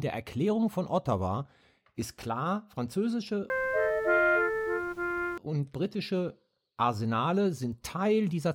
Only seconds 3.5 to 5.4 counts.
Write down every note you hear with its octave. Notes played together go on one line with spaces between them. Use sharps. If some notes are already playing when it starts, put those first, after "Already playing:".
Already playing: C5
A4 D#5
F4 D#5
A4
F4
F4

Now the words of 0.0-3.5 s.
der Erklärung von Ottawa ist klar, französische